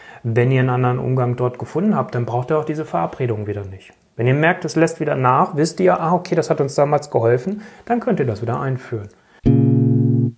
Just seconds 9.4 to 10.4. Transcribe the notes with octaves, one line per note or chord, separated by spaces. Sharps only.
A#2 C#3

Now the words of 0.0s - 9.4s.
wenn ihr einen anderen Umgang dort gefunden habt, dann braucht ihr auch diese Verabredung wieder nicht. Wenn ihr merkt, es lässt wieder nach, wisst ihr, ah, okay, das hat uns damals geholfen, dann könnt ihr das wieder einführen.